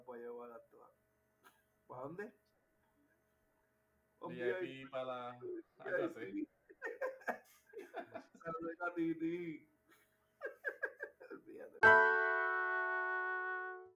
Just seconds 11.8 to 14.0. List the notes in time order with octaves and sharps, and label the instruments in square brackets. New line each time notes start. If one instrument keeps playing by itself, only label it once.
[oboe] F#4 [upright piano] A4 E5 B5 [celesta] G6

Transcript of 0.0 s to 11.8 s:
puedo llevar a todas. ¿Para dónde? Un VIP para la. Algo así. Saludos a Titi. Olvídate,